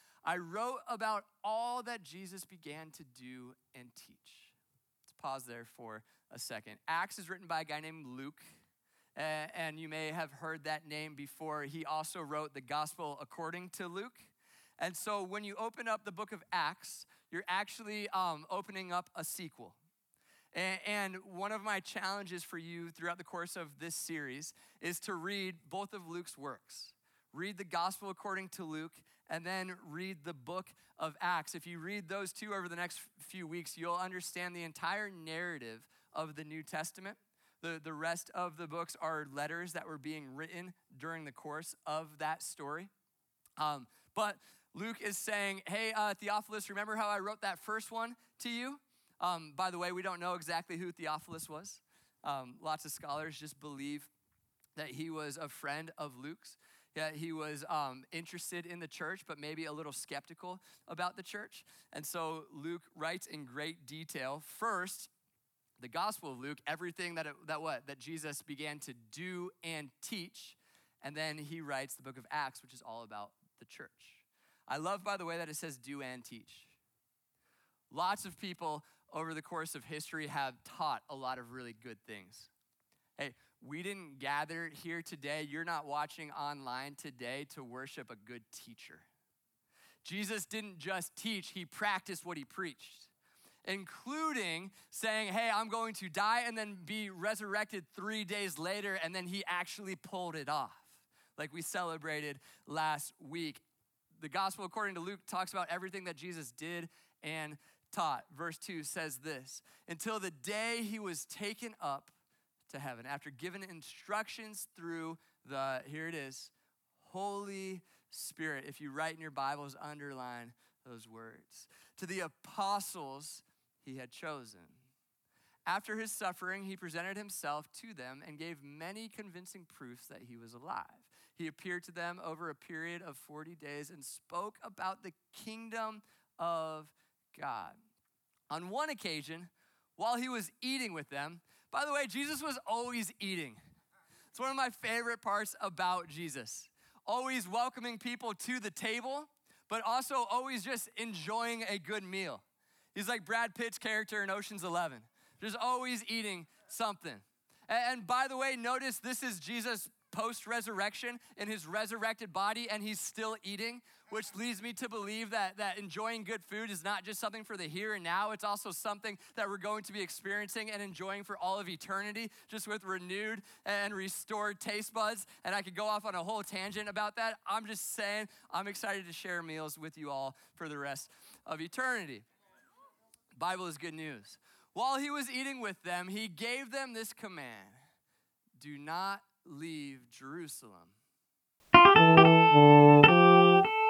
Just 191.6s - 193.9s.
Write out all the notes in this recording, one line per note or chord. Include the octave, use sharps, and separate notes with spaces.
F4
G4
E3 A4
G4
A4
D3
A4
F3 G4
A4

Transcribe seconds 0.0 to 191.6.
I wrote about all that Jesus began to do and teach. Let's pause there for a second. Acts is written by a guy named Luke and you may have heard that name before. He also wrote the Gospel according to Luke. And so when you open up the book of Acts, you're actually um, opening up a sequel. And one of my challenges for you throughout the course of this series is to read both of Luke's works. Read the gospel according to Luke, and then read the book of Acts. If you read those two over the next few weeks, you'll understand the entire narrative of the New Testament. The, the rest of the books are letters that were being written during the course of that story. Um, but Luke is saying, Hey, uh, Theophilus, remember how I wrote that first one to you? Um, by the way, we don't know exactly who Theophilus was. Um, lots of scholars just believe that he was a friend of Luke's. Yeah, he was um, interested in the church, but maybe a little skeptical about the church. And so Luke writes in great detail first, the Gospel of Luke, everything that, it, that what? That Jesus began to do and teach. And then he writes the book of Acts, which is all about the church. I love, by the way, that it says do and teach. Lots of people over the course of history have taught a lot of really good things. Hey, we didn't gather here today, you're not watching online today to worship a good teacher. Jesus didn't just teach, he practiced what he preached, including saying, Hey, I'm going to die and then be resurrected three days later, and then he actually pulled it off, like we celebrated last week. The gospel, according to Luke, talks about everything that Jesus did and taught. Verse 2 says this Until the day he was taken up to heaven, after giving instructions through the, here it is, Holy Spirit. If you write in your Bibles, underline those words. To the apostles he had chosen. After his suffering, he presented himself to them and gave many convincing proofs that he was alive. He appeared to them over a period of 40 days and spoke about the kingdom of God. On one occasion, while he was eating with them, by the way, Jesus was always eating. It's one of my favorite parts about Jesus. Always welcoming people to the table, but also always just enjoying a good meal. He's like Brad Pitt's character in Ocean's 11, just always eating something. And by the way, notice this is Jesus post resurrection in his resurrected body and he's still eating, which leads me to believe that, that enjoying good food is not just something for the here and now, it's also something that we're going to be experiencing and enjoying for all of eternity, just with renewed and restored taste buds. And I could go off on a whole tangent about that. I'm just saying, I'm excited to share meals with you all for the rest of eternity. Bible is good news. While he was eating with them, he gave them this command do not leave Jerusalem,